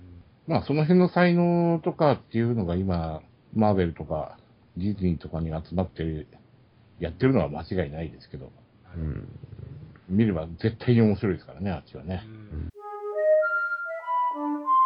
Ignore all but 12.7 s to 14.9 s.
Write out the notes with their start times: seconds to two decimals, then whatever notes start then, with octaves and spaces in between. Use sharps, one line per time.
12.76 G#4
13.00 G#4
13.15 D#5
13.41 F6
13.86 E5
14.02 B5
14.32 D4
14.64 C6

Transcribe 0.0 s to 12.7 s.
まあその辺の才能とかっていうのが今、マーベルとかディズニーとかに集まってやってるのは間違いないですけど、ーうん。見れば絶対に面白いですからね、あっちはね。